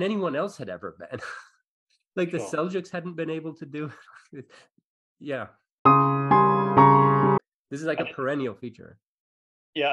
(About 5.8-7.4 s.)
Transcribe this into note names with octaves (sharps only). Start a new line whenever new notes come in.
C#3 C6 D#6
G3 G#5 C6
C#3 A#5 C#6
G3